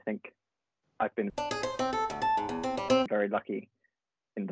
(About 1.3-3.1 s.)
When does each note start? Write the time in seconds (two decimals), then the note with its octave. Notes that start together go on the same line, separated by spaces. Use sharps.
1.38 D4
1.51 G#4
1.63 C5
1.79 C4
1.93 A4
2.10 D2
2.22 A5
2.37 G#2
2.49 E2
2.63 C4
2.77 G3
2.90 C4